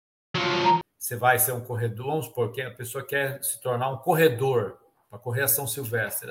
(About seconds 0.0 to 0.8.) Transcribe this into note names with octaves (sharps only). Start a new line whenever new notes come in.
F3 F#3
A#5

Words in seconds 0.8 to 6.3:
você vai ser um corredor, vamos supor, que a pessoa quer se tornar um corredor para correr a São Silvestre.